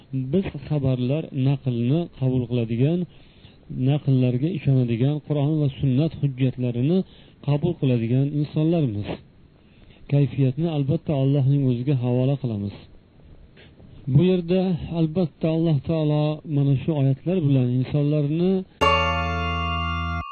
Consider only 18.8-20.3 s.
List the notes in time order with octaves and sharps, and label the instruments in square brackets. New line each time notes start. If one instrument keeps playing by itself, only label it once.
[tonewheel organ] E2 F5 [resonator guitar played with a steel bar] A4 C#5 [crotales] C#6 D6 F7